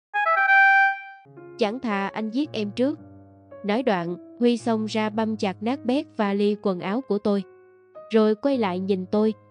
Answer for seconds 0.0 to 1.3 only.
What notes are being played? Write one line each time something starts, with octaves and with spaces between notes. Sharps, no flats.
G#5
E5
G5
G5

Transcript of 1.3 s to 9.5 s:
Chẳng thà anh giết em trước. Nói đoạn, Huy xông ra băm chặt nát bét và ly quần áo của tôi. Rồi quay lại nhìn tôi,